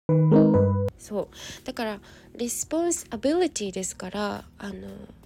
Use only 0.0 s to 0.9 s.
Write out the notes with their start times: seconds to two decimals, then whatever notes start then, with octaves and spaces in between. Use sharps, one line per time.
0.09 D#3 B4
0.31 G#3 C4 D#4 A#4
0.54 G2 B4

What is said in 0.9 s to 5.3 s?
そう。だから responsibility ですからあの